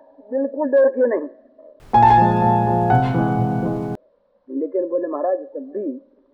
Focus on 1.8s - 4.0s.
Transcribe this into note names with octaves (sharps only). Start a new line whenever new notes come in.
A#2 G#5
A5
G#5
F3 G#3
A#2
F3 G#3
C3 F#5
E3 G#3
C3
E3 G#3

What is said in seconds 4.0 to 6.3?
लेकिन बोले महाराज, तब भी